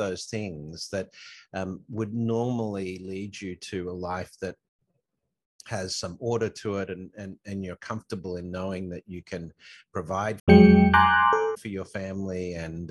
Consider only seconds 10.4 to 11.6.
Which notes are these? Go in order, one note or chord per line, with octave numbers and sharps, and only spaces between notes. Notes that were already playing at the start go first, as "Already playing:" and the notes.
F2 F#3 G#3 G5 C#7
G#5 A#5 C6 D6 F#6 G6
A4